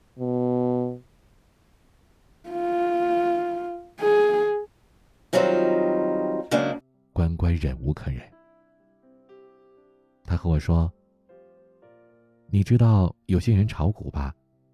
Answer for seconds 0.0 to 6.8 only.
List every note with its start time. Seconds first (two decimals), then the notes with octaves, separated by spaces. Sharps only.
0.19 B2
2.49 F4
4.00 G#4
5.33 D#3 F#3 G3 C4 D#4 F4
6.51 C#3 F#3 G#3 A#3 D4